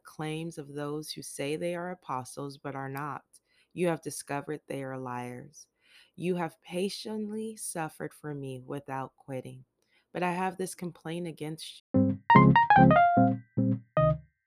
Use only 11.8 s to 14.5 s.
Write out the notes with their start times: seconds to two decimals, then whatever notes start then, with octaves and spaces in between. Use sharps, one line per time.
11.94 G#2 G3 C4
12.30 A#5
12.35 C#2 C#3 F3 G#3 C4 C6
12.56 A#5
12.70 G#5
12.76 C#2 C#3 F3 G#3 C4 G5
12.91 D#5
12.96 F5
13.17 A#2 G3 C4
13.57 A#2 G3 C4
13.97 C#2 C3 D#3 D#5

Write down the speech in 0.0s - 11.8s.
claims of those who say they are apostles but are not. You have discovered they are liars. You have patiently suffered for me without quitting. But I have this complaint against